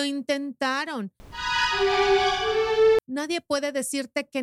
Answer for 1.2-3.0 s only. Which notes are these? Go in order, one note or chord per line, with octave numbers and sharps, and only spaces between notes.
A#5 B5 D#6 F#6 G#6
G4 F#5 G#5 D6
F#5 G5 C#6 D6 F#6 G#6
A4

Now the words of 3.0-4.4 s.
Nadie puede decirte que